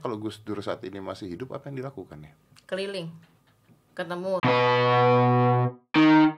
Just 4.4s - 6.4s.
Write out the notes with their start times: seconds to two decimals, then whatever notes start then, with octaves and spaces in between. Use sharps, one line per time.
4.44 B2 B4
5.96 D#3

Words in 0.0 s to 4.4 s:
kalau Gus Dur saat ini masih hidup apa yang dilakukan ya? keliling ketemu